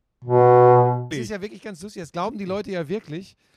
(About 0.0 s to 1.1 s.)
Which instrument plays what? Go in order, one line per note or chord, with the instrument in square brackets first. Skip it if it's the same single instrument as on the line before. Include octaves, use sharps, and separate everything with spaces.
[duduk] B2